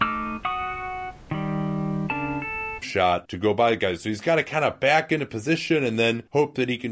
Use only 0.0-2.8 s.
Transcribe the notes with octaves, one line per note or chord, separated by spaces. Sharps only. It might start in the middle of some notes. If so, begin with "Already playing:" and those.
A3 D#4 D6 E6 F6
F#4 F#5 C#6 D#6
D#3 G3
C#3 D4 A#4 A5
A4